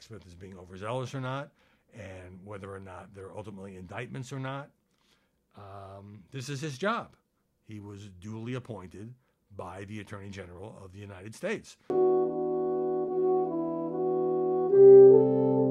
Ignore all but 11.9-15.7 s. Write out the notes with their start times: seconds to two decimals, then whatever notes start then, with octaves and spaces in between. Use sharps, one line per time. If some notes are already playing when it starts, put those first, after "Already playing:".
Already playing: E3 B3 D4 F#4
12.25 F#4
13.06 E3 B3 D4 F#4
13.47 E4
13.88 F#4
14.69 C3 G3 C4 G4
15.10 A4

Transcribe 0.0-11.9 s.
Smith is being overzealous or not, and whether or not there are ultimately indictments or not, um, this is his job. He was duly appointed by the Attorney General of the United States,